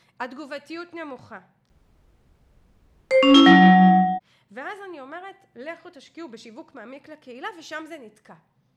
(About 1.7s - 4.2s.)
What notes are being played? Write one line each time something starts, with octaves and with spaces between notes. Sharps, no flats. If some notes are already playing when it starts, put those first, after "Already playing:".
C5
C#4
E4
F#3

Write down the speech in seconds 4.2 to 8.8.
ואז אני אומרת, לכו תשקיעו בשיווק מעמיק לקהילה, ושם זה נתקע.